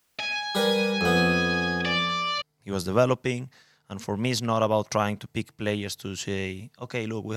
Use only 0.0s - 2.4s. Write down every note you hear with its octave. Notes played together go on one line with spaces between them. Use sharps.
G#5
G3 A#4 B4
F2 B3
D5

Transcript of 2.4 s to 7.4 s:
he was developing, and for me, it's not about trying to pick players to say, okay, look, we